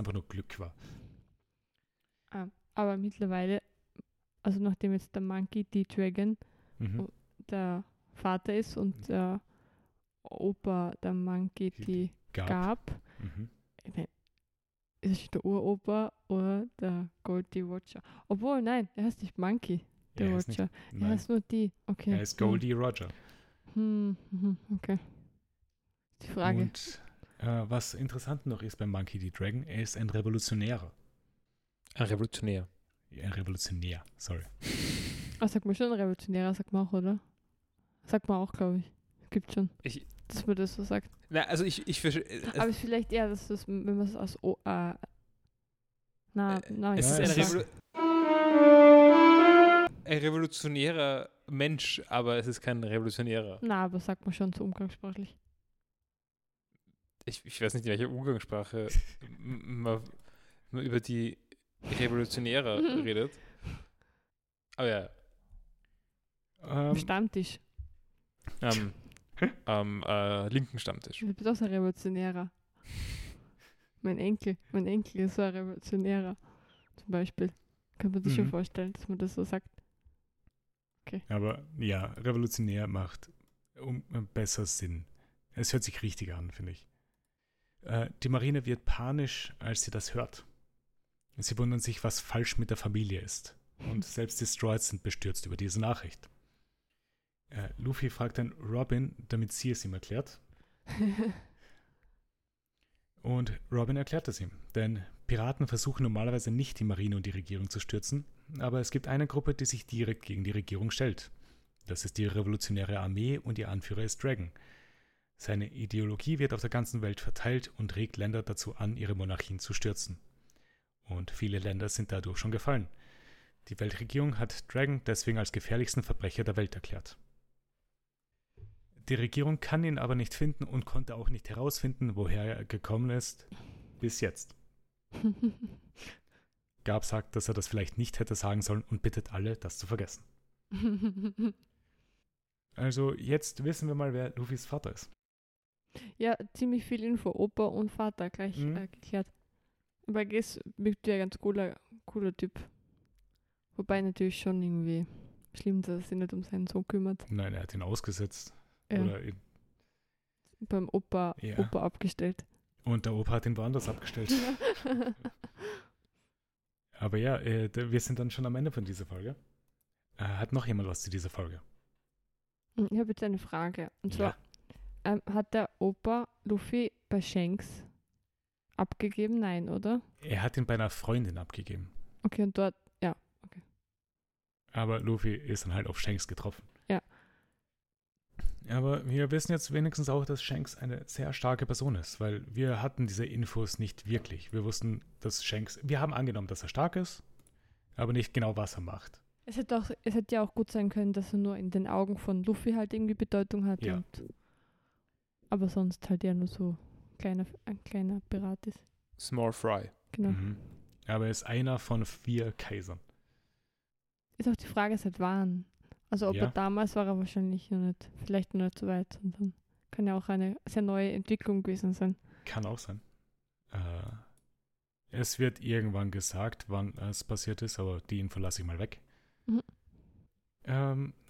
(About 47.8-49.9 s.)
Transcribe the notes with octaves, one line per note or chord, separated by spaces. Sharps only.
E4
D#4
D4
E4
F4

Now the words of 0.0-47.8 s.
einfach nur Glück war. Ah, aber mittlerweile, also nachdem jetzt der Monkey D. Dragon Mhm. Oh. der Vater ist und der Opa der Monkey D. Gab. Gab, Mhm. nein, ist es der Uropa oder der Goldie Watcher? Obwohl, nein, er heißt nicht Monkey, der Er ist Watcher. Er heißt nur die. Okay. er ist Goldie Roger. Hm, hm, hm, okay. Die Frage. Und äh, was interessant noch ist beim Monkey D. Dragon, er ist ein Revolutionärer. Ein Revolutionär. Ein Revolutionär, sorry. Ah, sagt man schon revolutionärer, sagt man auch, oder? Sagt man auch, glaube ich. gibt schon, Ich, dass man das so sagt. na, also ich, ich verstehe. Aber es ist vielleicht eher, dass das, wenn man es aus O. Äh, na, na, es Ja, ist ein, es ist- Revolu